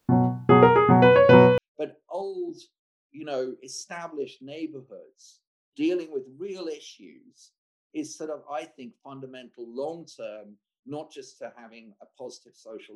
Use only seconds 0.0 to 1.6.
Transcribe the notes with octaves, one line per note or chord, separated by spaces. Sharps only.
B2 F#3
B2 F#3 G#4
A#4
G#4
B2 F#3
B4
C#5
B2 F#3 B4